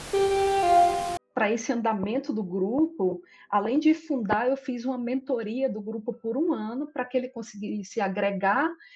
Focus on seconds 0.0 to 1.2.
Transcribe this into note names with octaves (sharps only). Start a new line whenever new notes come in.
G4
G4
G4
F4